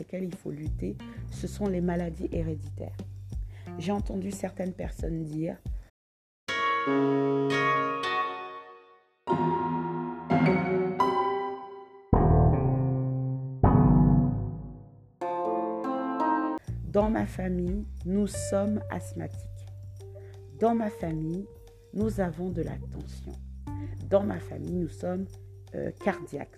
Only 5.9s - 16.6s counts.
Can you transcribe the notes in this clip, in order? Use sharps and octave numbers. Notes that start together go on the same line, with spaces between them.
E4 A#4 C#5
C#3
A#4 C#5 D#5
F#4 D#5 A5
E2 F4 A#5
G#1 E2 F5
F#3 F#4 C#7
G4 B5
D#1 G2
C3
G#1 C#3 F#3 B3
F3
A2
C4
D#4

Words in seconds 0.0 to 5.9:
lesquelles il faut lutter, ce sont les maladies héréditaires. J'ai entendu certaines personnes dire,